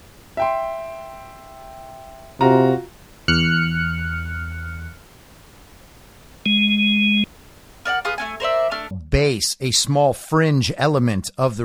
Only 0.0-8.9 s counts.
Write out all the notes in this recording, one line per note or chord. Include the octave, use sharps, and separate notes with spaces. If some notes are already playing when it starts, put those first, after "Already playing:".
E5 G5 C6
C3 F4 F#4 A#5
E2 F6 F#6 C#7
G#3
A#4 D5 F5 F#5
F4 G#4 B4 D#6
A3 C#4 G#5
A#4 C5 D5 E5
A3 D4 F6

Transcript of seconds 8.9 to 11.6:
base, a small fringe element of the